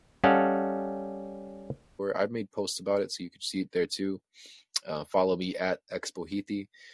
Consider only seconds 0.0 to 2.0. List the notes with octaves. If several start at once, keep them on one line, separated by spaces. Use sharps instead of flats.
G3 C#4 A4 D#5 F5 F#5